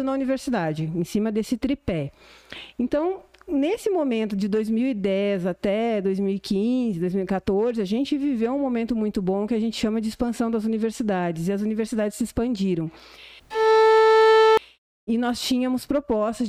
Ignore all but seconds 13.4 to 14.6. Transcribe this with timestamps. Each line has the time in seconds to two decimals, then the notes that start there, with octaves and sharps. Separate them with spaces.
13.55 A4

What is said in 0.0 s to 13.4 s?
na universidade, em cima desse tripé. Então, nesse momento de 2010 até 2015, 2014, a gente viveu um momento muito bom que a gente chama de expansão das universidades, e as universidades se expandiram.